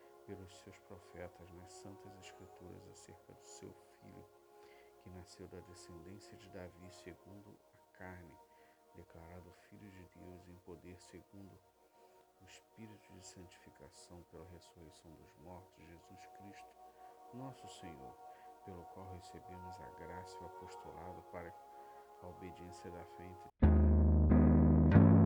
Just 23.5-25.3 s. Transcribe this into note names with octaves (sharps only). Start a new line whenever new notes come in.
D#2 D#3 G#3 B3
D#2 D#3 G#3 B3
G2 E3 A3 C#4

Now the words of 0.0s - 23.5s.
pelos seus profetas nas santas escrituras acerca do seu filho, que nasceu da descendência de Davi segundo a carne, declarado filho de Deus em poder segundo o Espírito de santificação pela ressurreição dos mortos, Jesus Cristo, nosso Senhor, pelo qual recebemos a graça e o apostolado para que a obediência da fé entre